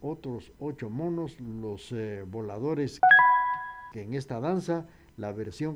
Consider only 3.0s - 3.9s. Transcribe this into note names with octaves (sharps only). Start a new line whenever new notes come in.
F#5
G#6
B5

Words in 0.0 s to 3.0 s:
otros ocho monos, los eh, voladores